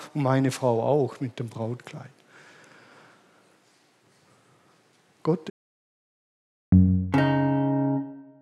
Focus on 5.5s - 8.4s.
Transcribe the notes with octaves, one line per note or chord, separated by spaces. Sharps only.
F#2
C#3 D#4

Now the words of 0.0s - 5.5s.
und meine Frau auch mit dem Brautkleid. Gott